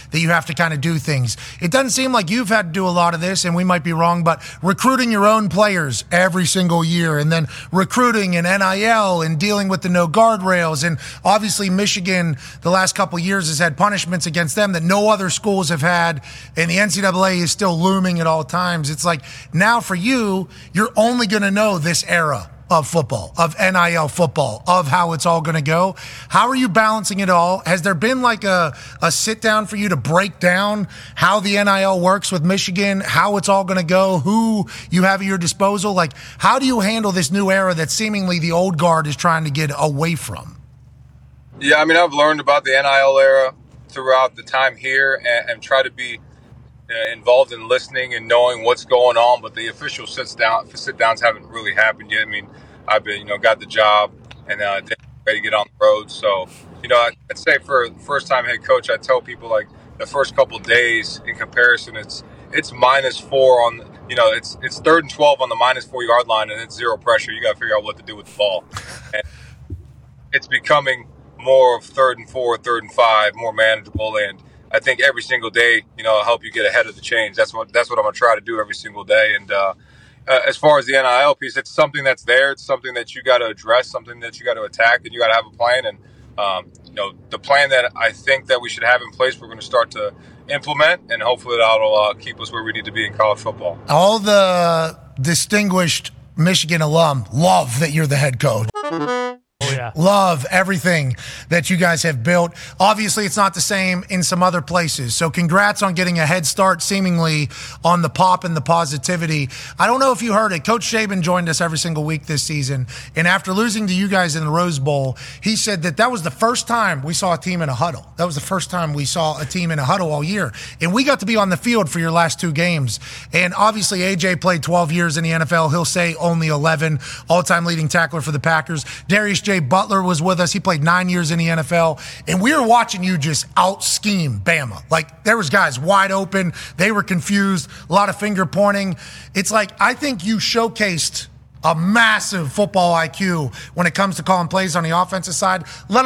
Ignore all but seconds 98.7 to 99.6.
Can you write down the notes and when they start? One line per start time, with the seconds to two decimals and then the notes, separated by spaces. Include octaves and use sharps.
98.75 G#4
98.83 D4
98.91 E3
98.98 D3
99.06 B3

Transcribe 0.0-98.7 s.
that you have to kind of do things. It doesn't seem like you've had to do a lot of this, and we might be wrong, but recruiting your own players every single year, and then recruiting and NIL and dealing with the no guardrails, and obviously Michigan the last couple years has had punishments against them that no other schools have had, and the NCAA is still looming at all times. It's like now for you, you're only going to know this era of football, of NIL football, of how it's all going to go. How are you balancing it all? Has there been like a, a sit down for you to break down how the NIL works with Michigan, how it's all going to go, who you have at your disposal? Like, how do you handle this new era that seemingly the old guard is trying to get away from? Yeah, I mean, I've learned about the NIL era throughout the time here and, and try to be involved in listening and knowing what's going on, but the official sits down sit downs haven't really happened yet. I mean, I've been you know got the job and uh, ready to get on the road. So you know, I'd say for first time head coach, I tell people like the first couple days in comparison, it's it's minus four on you know it's it's third and twelve on the minus four yard line and it's zero pressure. You got to figure out what to do with the ball. And it's becoming more of third and four, third and five, more manageable and I think every single day, you know, help you get ahead of the change. That's what that's what I'm gonna try to do every single day. And uh, uh, as far as the NIL piece, it's something that's there. It's something that you got to address, something that you got to attack, and you got to have a plan. And um, you know, the plan that I think that we should have in place, we're going to start to implement, and hopefully that'll uh, keep us where we need to be in college football. All the distinguished Michigan alum love that you're the head coach.